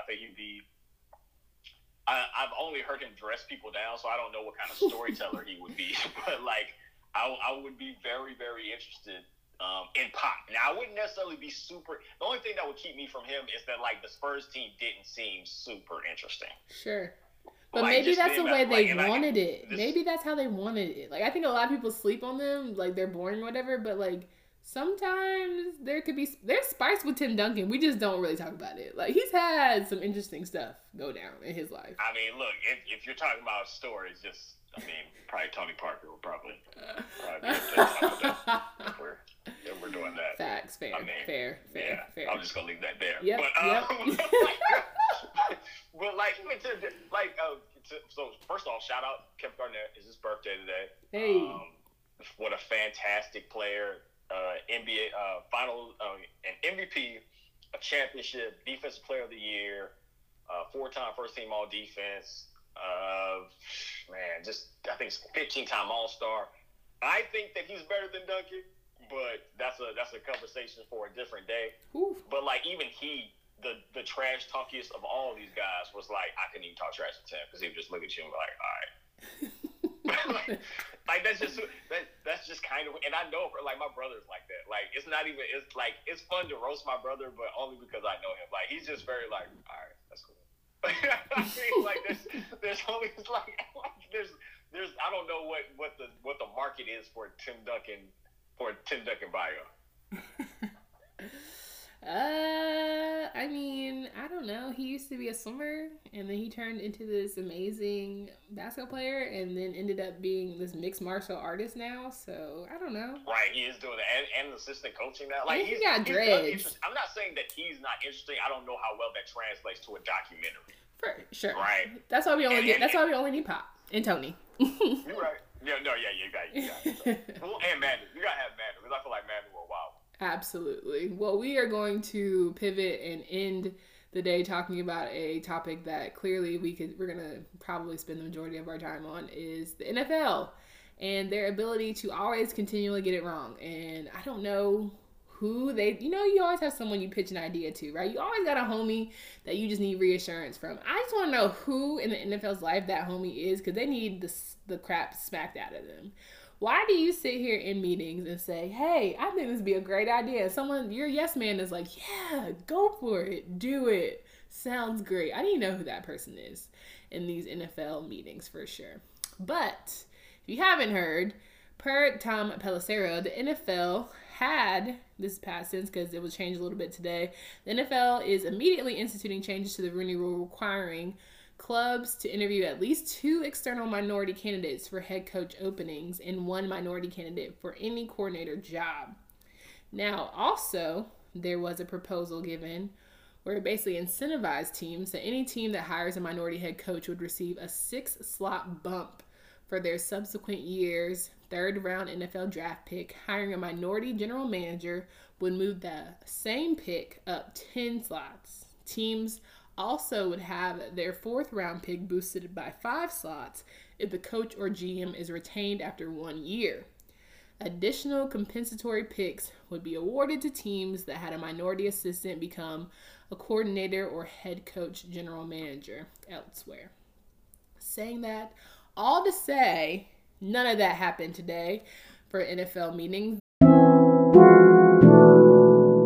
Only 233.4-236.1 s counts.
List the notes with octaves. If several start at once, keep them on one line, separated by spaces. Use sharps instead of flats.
E3 C4 C#4 E5
F3 G#3 F4 F#4
B2 E3 A3 D4